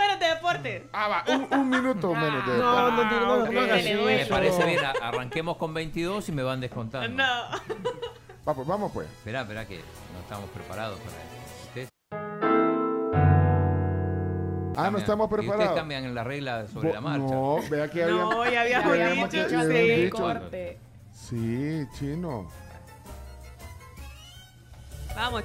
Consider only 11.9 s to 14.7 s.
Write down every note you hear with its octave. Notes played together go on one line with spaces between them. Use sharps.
G#3
A#3 C4 E4 G4 A4 E5
F#2 D3 B3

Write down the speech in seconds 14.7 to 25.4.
Ah, no estamos y Ustedes preparados. cambian la regla sobre Bo- la marcha. No, vea que había. No, ya habíamos habíamos dicho, que- dicho. corte. Sí, chino. Vamos,